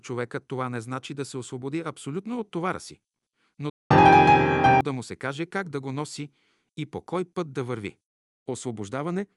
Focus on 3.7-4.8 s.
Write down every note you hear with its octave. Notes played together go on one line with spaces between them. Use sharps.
F2 C3 D#3 A5
G#5
G5
G#5
G#5
C3 G5